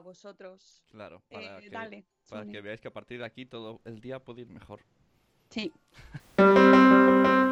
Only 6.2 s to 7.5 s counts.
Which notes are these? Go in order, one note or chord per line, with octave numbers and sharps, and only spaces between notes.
G3
C4
C4
G3
C4
C4